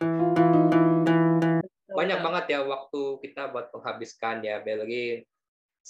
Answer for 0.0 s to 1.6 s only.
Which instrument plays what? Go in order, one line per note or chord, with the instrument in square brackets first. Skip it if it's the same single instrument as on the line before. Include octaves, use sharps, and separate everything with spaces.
[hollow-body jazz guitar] E3 [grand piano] E4
[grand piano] F4
[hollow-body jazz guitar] E3 [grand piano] F4
[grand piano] D#4
[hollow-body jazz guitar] E3 [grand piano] E4
[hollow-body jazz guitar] E3
E3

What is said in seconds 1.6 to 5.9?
banyak banget ya waktu kita buat menghabiskan ya. Lagi